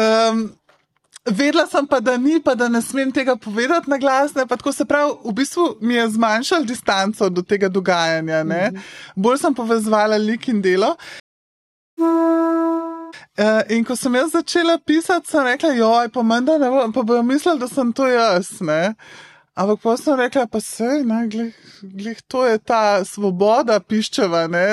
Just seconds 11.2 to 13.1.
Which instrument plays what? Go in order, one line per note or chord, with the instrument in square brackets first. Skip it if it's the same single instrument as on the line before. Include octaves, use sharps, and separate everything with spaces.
[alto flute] E4